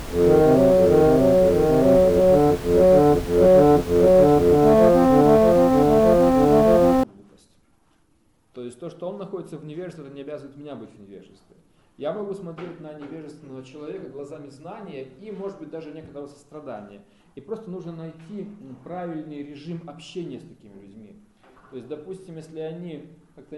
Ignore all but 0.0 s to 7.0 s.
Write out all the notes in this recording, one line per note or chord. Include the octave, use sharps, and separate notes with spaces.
F2
D#3
C3
F#3
F2
D#3
C3
F#3
F2
D#3
C3
F#3
F2
F#3
D3
F2
F2
F#3
D3
F2
F2
F#3
D3
F2
F2
F#3
D3
F2
D3
A3
F3
C4
D3
A3
F3
C4
D3
A3
F3
C4
D3
A3
F3
C4